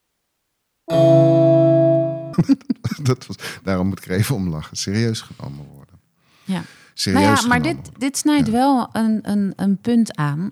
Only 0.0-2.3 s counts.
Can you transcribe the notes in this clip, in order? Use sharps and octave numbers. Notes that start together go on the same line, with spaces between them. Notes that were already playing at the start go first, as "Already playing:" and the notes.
C#3 E3 E4